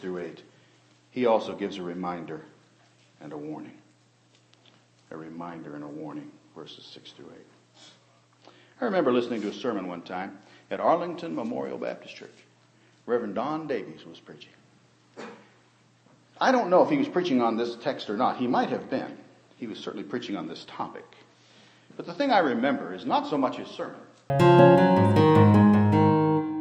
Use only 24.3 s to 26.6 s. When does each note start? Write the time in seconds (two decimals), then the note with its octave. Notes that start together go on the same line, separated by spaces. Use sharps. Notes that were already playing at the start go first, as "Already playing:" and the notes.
Already playing: C#3
24.40 F3
24.58 C#4
24.78 F#3
24.96 G#2
25.16 D#3
25.35 G#2
25.54 G#3
25.73 G#2
25.92 D#3